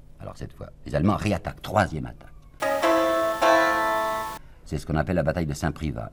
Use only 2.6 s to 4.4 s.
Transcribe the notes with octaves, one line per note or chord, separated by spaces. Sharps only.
C#4 D#5
A3 E4 C5 E5
A3 C4 E4 F5